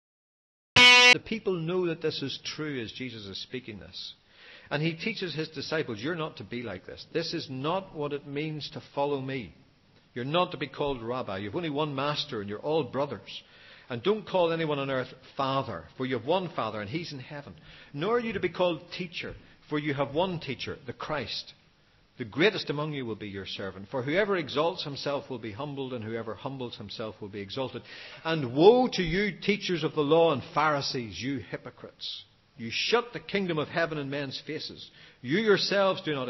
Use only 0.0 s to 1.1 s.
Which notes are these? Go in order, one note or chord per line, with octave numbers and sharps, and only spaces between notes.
B3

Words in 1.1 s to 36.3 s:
the people know that this is true as Jesus is speaking this. And he teaches his disciples, You're not to be like this. This is not what it means to follow me. You're not to be called rabbi. You've only one master and you're all brothers. And don't call anyone on earth father, for you have one father and he's in heaven. Nor are you to be called teacher, for you have one teacher, the Christ. The greatest among you will be your servant. For whoever exalts himself will be humbled, and whoever humbles himself will be exalted. And woe to you, teachers of the law and Pharisees, you hypocrites! You shut the kingdom of heaven in men's faces. You yourselves do not